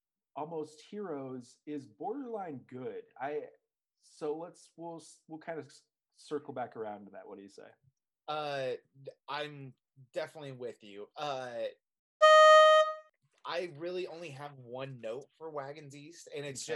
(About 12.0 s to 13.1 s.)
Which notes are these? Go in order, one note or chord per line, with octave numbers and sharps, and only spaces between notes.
D#5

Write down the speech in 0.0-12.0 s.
Almost Heroes is borderline good. I so let's we'll we'll kind of circle back around to that. What do you say? Uh, I'm definitely with you. Uh,